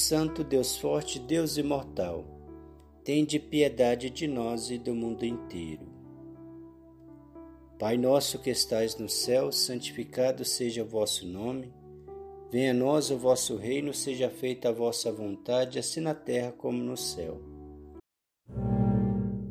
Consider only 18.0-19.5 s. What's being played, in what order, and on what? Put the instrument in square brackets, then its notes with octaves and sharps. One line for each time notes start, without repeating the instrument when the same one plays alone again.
[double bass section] B1 A2 C3 G3 A#3